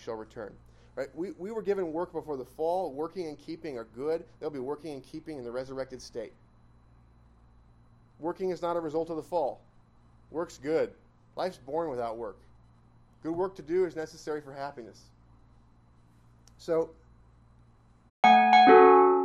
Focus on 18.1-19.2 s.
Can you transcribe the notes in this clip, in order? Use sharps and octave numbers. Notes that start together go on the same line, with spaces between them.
A3 F#5 G#5
F#5 G#5
C#4 F#4 A4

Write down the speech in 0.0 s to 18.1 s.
shall return. Right? We, we were given work before the fall. Working and keeping are good. They'll be working and keeping in the resurrected state. Working is not a result of the fall. Work's good. Life's born without work. Good work to do is necessary for happiness. So,